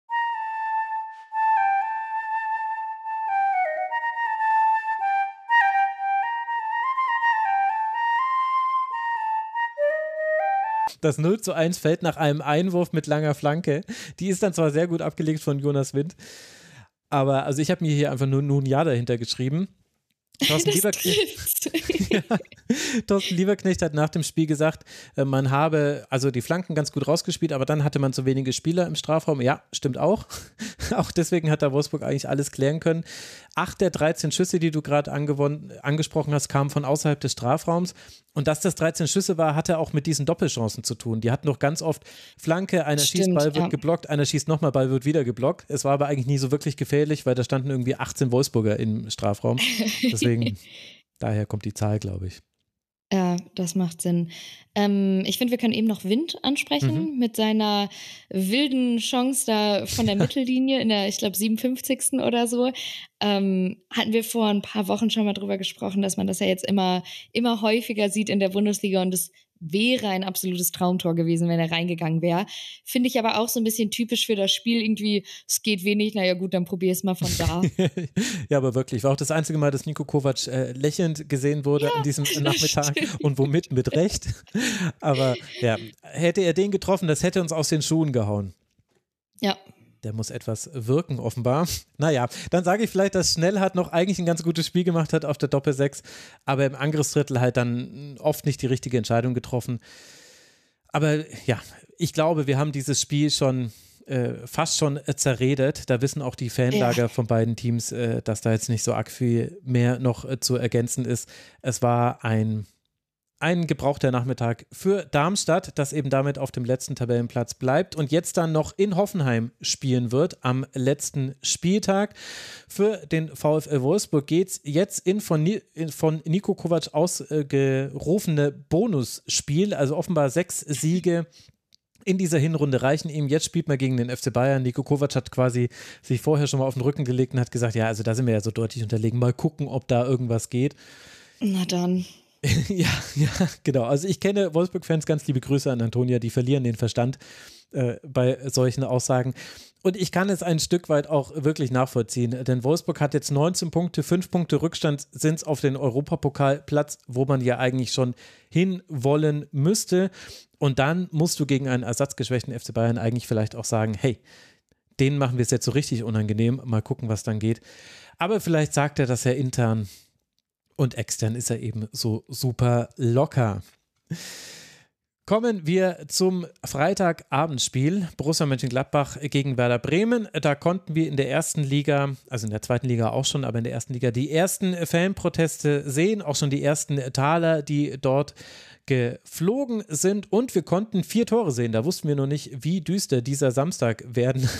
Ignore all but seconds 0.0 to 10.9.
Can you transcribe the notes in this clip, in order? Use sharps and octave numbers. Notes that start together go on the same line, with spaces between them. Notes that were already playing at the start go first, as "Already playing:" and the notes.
A#5
A5
A5
G5
A5
A5
G5
F#5
D#5
F#5
A#5
A#5
A#5
A5
A5
G5
A#5
G5
G5
G5
A#5
A#5
A5
A#5
C6
C6
A#5
A#5
A5
G5
A5
A#5
C6
A#5
A5
A#5
D5
D#5
D#5
G5
A5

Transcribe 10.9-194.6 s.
Das 0 zu 1 fällt nach einem Einwurf mit langer Flanke. Die ist dann zwar sehr gut abgelegt von Jonas Wind, aber also ich habe mir hier einfach nur nun Ja dahinter geschrieben. Thorsten Lieberknecht, ja, Thorsten Lieberknecht hat nach dem Spiel gesagt, äh, man habe also die Flanken ganz gut rausgespielt, aber dann hatte man zu wenige Spieler im Strafraum. Ja, stimmt auch. auch deswegen hat da Wolfsburg eigentlich alles klären können. Acht der 13 Schüsse, die du gerade angesprochen hast, kamen von außerhalb des Strafraums. Und dass das 13 Schüsse war, hatte auch mit diesen Doppelchancen zu tun. Die hatten doch ganz oft Flanke, einer Stimmt, schießt, Ball wird ja. geblockt, einer schießt nochmal, Ball wird wieder geblockt. Es war aber eigentlich nie so wirklich gefährlich, weil da standen irgendwie 18 Wolfsburger im Strafraum. Deswegen, daher kommt die Zahl, glaube ich. Ja, das macht Sinn. Ähm, ich finde, wir können eben noch Wind ansprechen mhm. mit seiner wilden Chance da von der Mittellinie in der, ich glaube, 57. oder so. Ähm, hatten wir vor ein paar Wochen schon mal drüber gesprochen, dass man das ja jetzt immer, immer häufiger sieht in der Bundesliga und es wäre ein absolutes Traumtor gewesen, wenn er reingegangen wäre. Finde ich aber auch so ein bisschen typisch für das Spiel. Irgendwie, es geht wenig, naja gut, dann probier es mal von da. ja, aber wirklich, war auch das einzige Mal, dass Nico Kovac äh, lächelnd gesehen wurde ja, in diesem Nachmittag und womit mit Recht. Aber ja, hätte er den getroffen, das hätte uns aus den Schuhen gehauen. Ja, der muss etwas wirken, offenbar. Naja, dann sage ich vielleicht, dass Schnellhardt noch eigentlich ein ganz gutes Spiel gemacht hat auf der Doppel-6, aber im Angriffsdrittel halt dann oft nicht die richtige Entscheidung getroffen. Aber ja, ich glaube, wir haben dieses Spiel schon äh, fast schon zerredet. Da wissen auch die Fanlager ja. von beiden Teams, äh, dass da jetzt nicht so arg viel mehr noch äh, zu ergänzen ist. Es war ein ein gebrauchter Nachmittag für Darmstadt, das eben damit auf dem letzten Tabellenplatz bleibt und jetzt dann noch in Hoffenheim spielen wird am letzten Spieltag. Für den VfL Wolfsburg geht es jetzt in von, von Nico Kovac ausgerufene Bonusspiel, also offenbar sechs Siege in dieser Hinrunde reichen ihm. Jetzt spielt man gegen den FC Bayern. Nico Kovac hat quasi sich vorher schon mal auf den Rücken gelegt und hat gesagt, ja, also da sind wir ja so deutlich unterlegen. Mal gucken, ob da irgendwas geht. Na dann. ja, ja, genau. Also ich kenne Wolfsburg-Fans, ganz liebe Grüße an Antonia, die verlieren den Verstand äh, bei solchen Aussagen. Und ich kann es ein Stück weit auch wirklich nachvollziehen, denn Wolfsburg hat jetzt 19 Punkte, 5 Punkte Rückstand sind es auf den Europapokalplatz, wo man ja eigentlich schon hinwollen müsste. Und dann musst du gegen einen ersatzgeschwächten FC Bayern eigentlich vielleicht auch sagen, hey, denen machen wir es jetzt so richtig unangenehm, mal gucken, was dann geht. Aber vielleicht sagt er das ja intern und extern ist er eben so super locker. Kommen wir zum Freitagabendspiel Borussia Mönchengladbach gegen Werder Bremen. Da konnten wir in der ersten Liga, also in der zweiten Liga auch schon, aber in der ersten Liga die ersten Fanproteste sehen, auch schon die ersten Taler, die dort geflogen sind und wir konnten vier Tore sehen. Da wussten wir noch nicht, wie düster dieser Samstag werden